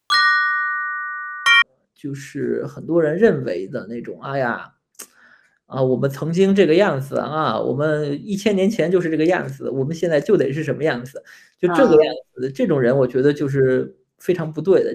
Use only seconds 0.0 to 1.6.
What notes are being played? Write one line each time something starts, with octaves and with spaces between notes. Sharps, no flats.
D6 F#6 A#6
C#6 F6 A#6 D7